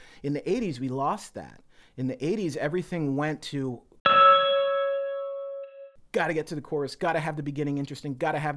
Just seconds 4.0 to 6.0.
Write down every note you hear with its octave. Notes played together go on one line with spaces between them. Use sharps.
C#5 E6